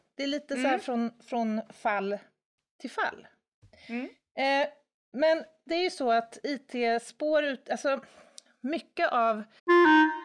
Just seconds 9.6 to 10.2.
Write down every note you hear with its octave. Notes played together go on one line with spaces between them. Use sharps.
F4
D#4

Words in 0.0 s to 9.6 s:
Det är lite så här från, från fall till fall. Mm. Eh, men det är ju så att IT-spår, ut, alltså mycket av